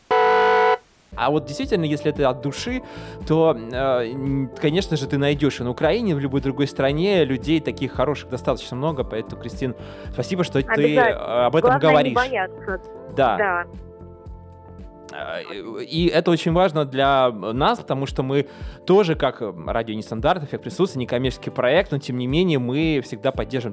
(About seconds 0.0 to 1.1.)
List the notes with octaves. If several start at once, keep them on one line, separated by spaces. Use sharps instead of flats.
A4 B4 F#5 B5